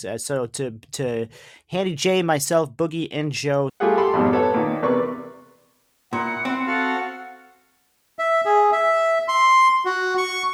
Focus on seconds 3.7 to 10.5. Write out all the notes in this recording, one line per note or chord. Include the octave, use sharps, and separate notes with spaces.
G3 A3 F4 G4 G#4 F#5
G4 A4 B5 C6
F2 G#2 B2 F#3 G3
A4 B4 C#5 F#5
A#2 D#3
E2 C3 A#4 B4 D5 C#6
A#2 E4 F#5
C4
F#4 A4 F5 F#5
E5
G#4
E5
C6
F#4
C#6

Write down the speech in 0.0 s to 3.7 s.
Uh, so to to Handy J, myself, Boogie, and Joe.